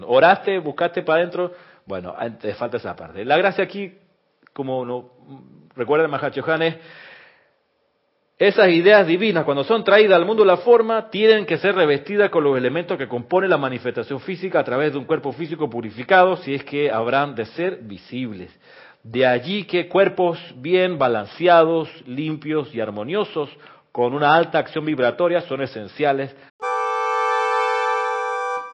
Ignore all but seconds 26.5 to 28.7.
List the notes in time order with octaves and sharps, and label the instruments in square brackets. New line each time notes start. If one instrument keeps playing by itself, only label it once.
[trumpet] A4 [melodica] B4 G5 D6